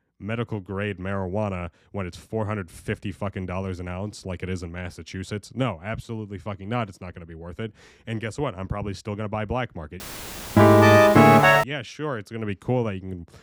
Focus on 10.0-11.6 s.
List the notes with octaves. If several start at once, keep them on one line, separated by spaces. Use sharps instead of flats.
G#2 G#3 A3 E4 G4
D#5 A5 D6
A2 D3 A#3 G#4 C#5 E5
C#5 E5 F#5 A#5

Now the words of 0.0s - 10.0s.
medical grade marijuana when it's 450 fucking dollars an ounce like it is in Massachusetts? No, absolutely fucking not. It's not going to be worth it. And guess what? I'm probably still going to buy black market.